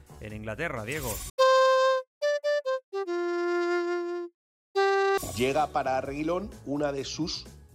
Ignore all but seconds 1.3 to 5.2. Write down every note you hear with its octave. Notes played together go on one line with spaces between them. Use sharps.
C5
D5
D5
C5
G4
F4
G4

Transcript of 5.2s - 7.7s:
Llega para Reguilón una de sus